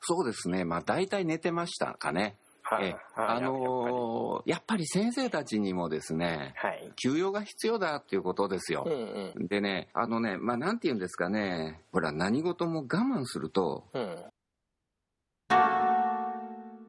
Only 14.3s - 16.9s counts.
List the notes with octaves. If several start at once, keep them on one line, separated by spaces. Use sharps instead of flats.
A3 A#3 F#4 A4